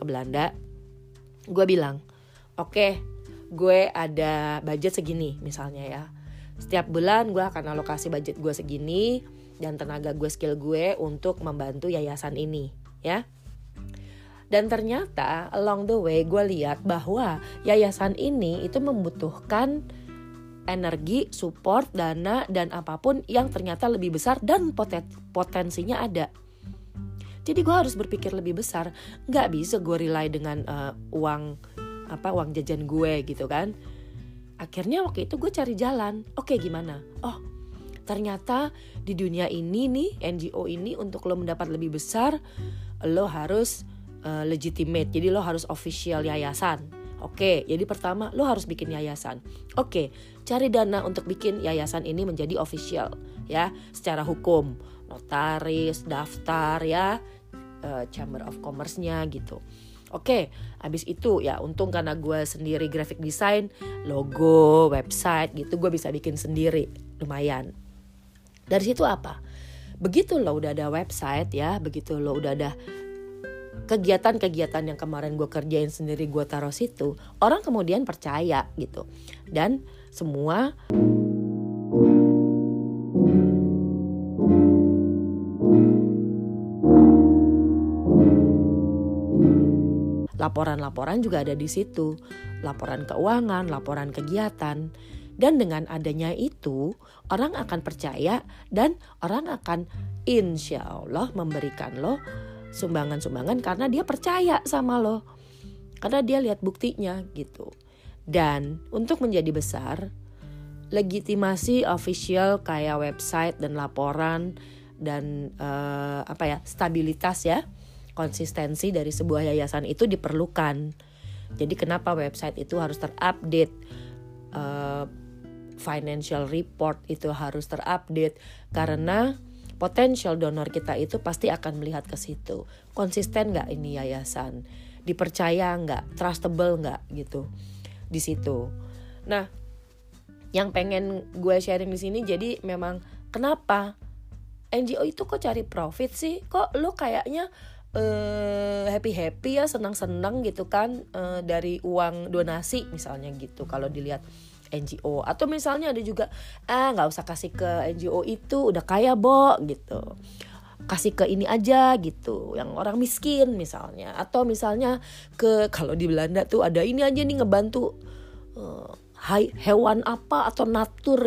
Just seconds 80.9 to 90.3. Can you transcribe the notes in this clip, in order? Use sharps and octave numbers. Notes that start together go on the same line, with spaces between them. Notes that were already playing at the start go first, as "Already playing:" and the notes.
Already playing: A#2 G#3 D#4
B2 A#3 D4 F4
F2 D3 F#3 B3
F#2 F3 G#3 D4 F4
A#2 G#3 D#4
D#2 D#3 A#3 D4 F4
F2 D3 G#3 D#4
F2 D3 G#3 D#4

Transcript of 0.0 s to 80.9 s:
ke Belanda gue bilang oke okay, gue ada budget segini misalnya ya. Setiap bulan gue akan alokasi budget gue segini dan tenaga gue skill gue untuk membantu yayasan ini ya. Dan ternyata along the way gue lihat bahwa yayasan ini itu membutuhkan energi, support, dana, dan apa pun yang ternyata lebih besar dan poten potensinya ada. Jadi gue harus berpikir lebih besar. Nggak bisa gue rely dengan uh, uang apa uang jajan gue gitu kan. Akhirnya waktu itu gue cari jalan. Oke gimana? Oh ternyata di dunia ini nih NGO ini untuk lo mendapat lebih besar lo harus uh, legitimate. Jadi lo harus official yayasan Oke, jadi pertama lo harus bikin yayasan. Oke, cari dana untuk bikin yayasan ini menjadi official ya, secara hukum, notaris, daftar ya, uh, Chamber of Commerce-nya gitu. Oke, habis itu ya untung karena gue sendiri graphic design, logo, website gitu gue bisa bikin sendiri, lumayan. Dari situ apa? Begitu lo udah ada website ya, begitu lo udah ada kegiatan-kegiatan yang kemarin gue kerjain sendiri gue taruh situ orang kemudian percaya gitu. Dan semua